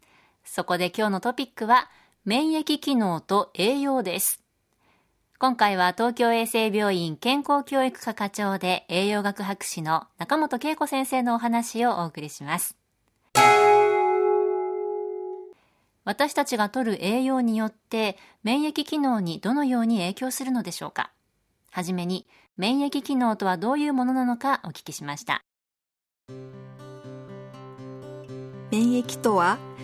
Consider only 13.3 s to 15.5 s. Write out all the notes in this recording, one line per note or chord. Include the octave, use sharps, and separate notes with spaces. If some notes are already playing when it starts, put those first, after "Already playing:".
F#4 G#4 E5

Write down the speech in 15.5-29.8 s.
私たちが摂る栄養によって免疫機能にどのように影響するのでしょうかはじめに免疫機能とはどういうものなのかお聞きしました。免疫とは